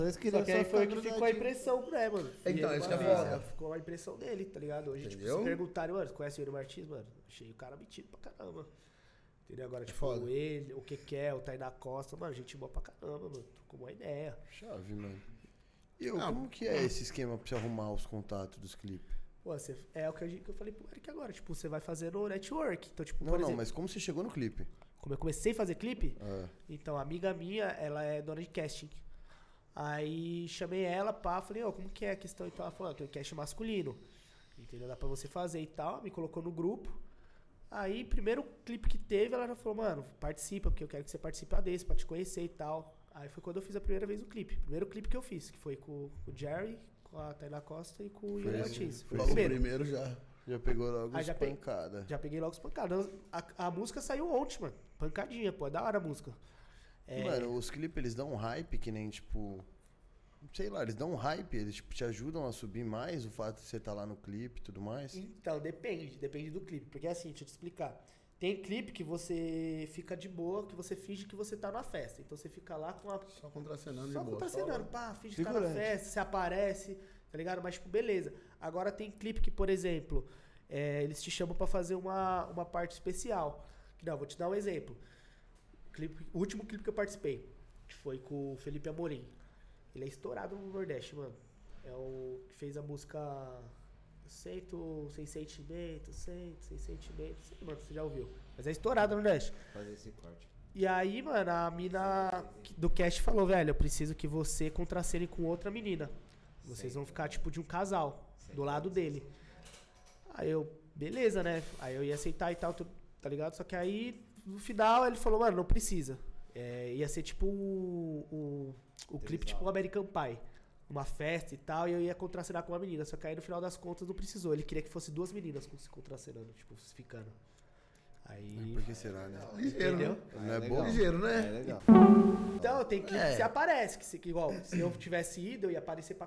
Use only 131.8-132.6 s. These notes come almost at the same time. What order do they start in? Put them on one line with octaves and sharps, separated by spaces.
A3 F#3 F#4 G#3 G4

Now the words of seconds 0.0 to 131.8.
Queria Só que aí foi ficar que ficou a impressão, né, mano? Então, isso que é vez, foda. né, Ficou a impressão dele, tá ligado? Hoje, tipo, Entendeu? se perguntarem, mano, você conhece o Yuri Martins, mano? Achei o cara metido pra caramba. Entendeu? Agora, tipo, foda. o ele, o que que é, o Tainá Costa, mano, gente boa pra caramba, mano. Tô com uma ideia. Chave, mano. E eu, Ah, como que é esse esquema pra você arrumar os contatos dos clipes? Pô, você, é o que, a gente- que eu falei pro Eric agora, tipo, você vai fazendo network. Então, tipo, Não, por não, exemplo, mas como você chegou no clipe? Como eu comecei a fazer clipe, É. então a amiga minha, ela é dona de casting. Aí chamei ela, pá, falei, ó, como que é a questão e tal? Ela falou, ó, tem um cast masculino. Entendeu? Dá pra você fazer e tal. Me colocou no grupo. Aí, primeiro clipe que teve, ela já falou, mano, participa, porque eu quero que você participe desse, pra te conhecer e tal. Aí foi quando eu fiz a primeira vez o clipe. Primeiro clipe que eu fiz, que foi com, com o Jerry, com a Taylor Costa e com o Yuri Martins. Foi o Logo o primeiro. primeiro já. Já pegou logo Ah, as já peguei. pancadas. Já peguei logo os pancadas. A, a música saiu ontem, mano. Pancadinha, pô. É da hora a música. É, Mano, os clipes eles dão um hype que nem, tipo. Sei lá, eles dão um hype, eles tipo, te ajudam a subir mais o fato de você estar lá no clipe e tudo mais. Então, depende, depende do clipe. Porque assim, deixa eu te explicar. Tem clipe que você fica de boa, que você finge que você tá na festa. Então você fica lá com a. Só contracenando Só de boa. contracenando, pá, finge que tá na festa, você aparece, tá ligado? Mas, tipo, beleza. Agora tem clipe que, por exemplo, é, eles te chamam pra fazer uma, uma parte especial. Não, vou te dar um exemplo. Clipe, o último clipe que eu participei, que foi com o Felipe Amorim. Ele é estourado no Nordeste, mano. É o que fez a música Sento Sem Sentimento, Sento Sem Sentimento. Sei, mano, você já ouviu. Mas é estourado no Nordeste. Fazer esse corte. E aí, mano, a mina do cast falou, velho, eu preciso que você contracene com outra menina. Vocês vão ficar, tipo, de um casal, do lado dele. Aí eu, beleza, né? Aí eu ia aceitar e tal, tá ligado? Só que aí, no final, ele falou, mano, não precisa. É, ia ser tipo o, o, o clipe, tipo o American Pie. Uma festa e tal, e eu ia contracenar com uma menina. Só que aí, no final das contas, não precisou. Ele queria que fosse duas meninas se contracenando, tipo, ficando. Aí... Por que será, né? Ligeiro, Entendeu? né? Não é bom? Ligeiro, né? É legal.